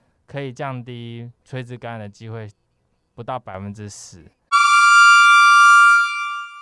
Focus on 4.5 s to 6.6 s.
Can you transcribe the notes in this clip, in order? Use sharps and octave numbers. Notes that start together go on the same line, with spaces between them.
D6 F6